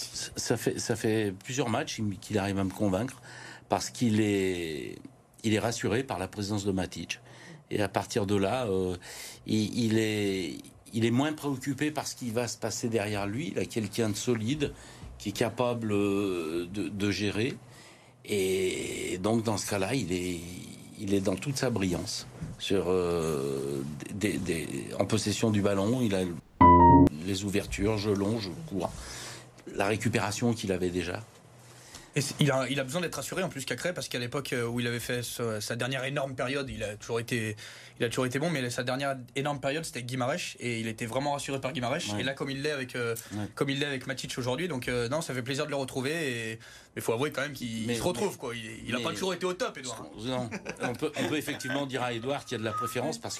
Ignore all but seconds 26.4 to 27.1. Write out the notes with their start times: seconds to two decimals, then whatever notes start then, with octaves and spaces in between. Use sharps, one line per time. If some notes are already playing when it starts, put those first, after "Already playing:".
26.60 F2 B5
26.79 A#5
26.89 C#3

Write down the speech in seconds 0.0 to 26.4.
Ça, fait, plusieurs matchs qu'il arrive à me convaincre parce qu'il est, rassuré par la présence de Matic. Et à partir de là, euh, il, est, il est moins préoccupé par ce qui va se passer derrière lui. Il a quelqu'un de solide qui est capable euh, de, gérer. Et donc, dans ce cas-là, il est, dans toute sa brillance. Sur, euh, en possession du ballon, il a